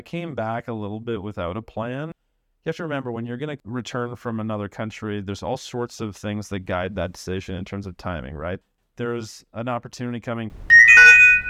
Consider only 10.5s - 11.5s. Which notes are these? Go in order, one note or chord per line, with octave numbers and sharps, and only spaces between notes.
A#6
B6
D#7
F#6
D#7